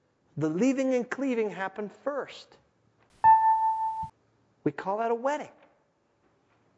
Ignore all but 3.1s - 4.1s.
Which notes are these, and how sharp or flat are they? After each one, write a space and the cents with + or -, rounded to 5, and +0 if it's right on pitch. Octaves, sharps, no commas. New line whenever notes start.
A5 +10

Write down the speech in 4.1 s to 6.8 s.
We call that a wedding.